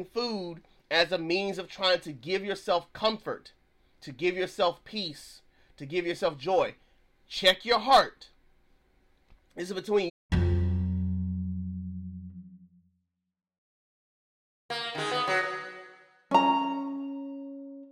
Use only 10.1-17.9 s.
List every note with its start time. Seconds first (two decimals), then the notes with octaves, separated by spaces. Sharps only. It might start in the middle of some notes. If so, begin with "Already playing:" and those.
10.32 F2 F#3
14.70 A#3
14.95 D#3 G#3
15.11 B3
15.28 F#3
16.31 C#4 A#5